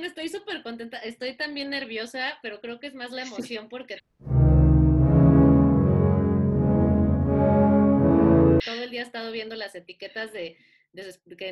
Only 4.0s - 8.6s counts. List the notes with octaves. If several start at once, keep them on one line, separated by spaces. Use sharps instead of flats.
C#2 C3 D#3
D#2 C#3 E3 G#3 C#4
F#2 C#3 G#3
F#1 E2 C#3 G#3
F#2 C#3 G#3 C#4
E2 C#3 E3 A3